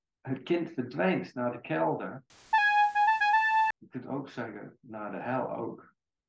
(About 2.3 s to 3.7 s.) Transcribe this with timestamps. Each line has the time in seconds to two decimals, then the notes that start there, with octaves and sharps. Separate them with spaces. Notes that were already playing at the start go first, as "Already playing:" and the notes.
2.53 A5
2.58 G#5
2.95 G#5
3.07 A5
3.20 G#5
3.33 A5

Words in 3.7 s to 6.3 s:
Je kunt ook zeggen naar de hel ook.